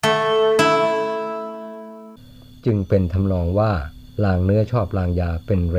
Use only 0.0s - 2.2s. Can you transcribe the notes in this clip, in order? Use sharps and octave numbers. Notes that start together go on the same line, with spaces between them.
A3
E4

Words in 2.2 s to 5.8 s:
จึงเป็นทำนองว่าลางเนื้อชอบลางยาเป็น